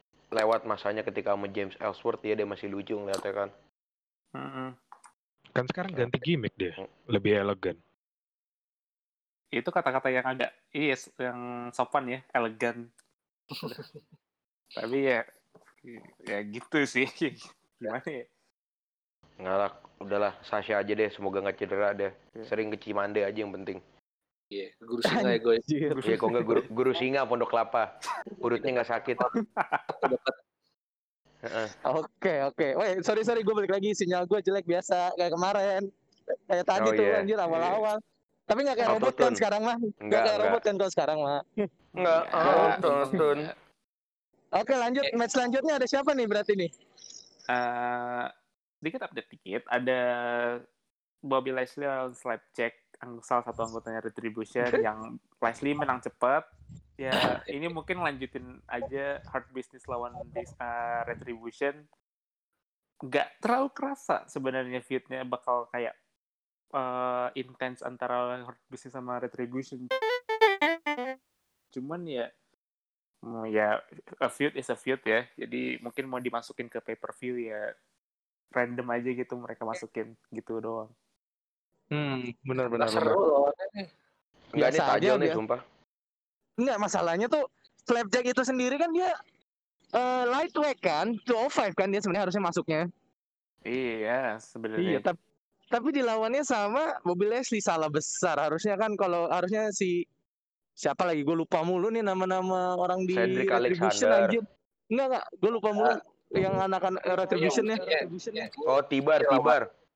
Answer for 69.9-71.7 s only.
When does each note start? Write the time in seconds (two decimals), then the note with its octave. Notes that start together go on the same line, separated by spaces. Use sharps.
69.91 C5
70.02 A4
70.10 B4
70.29 A4
70.41 A4
70.48 G4
70.61 D4
70.67 E4
70.86 D4
70.97 B3
71.05 C4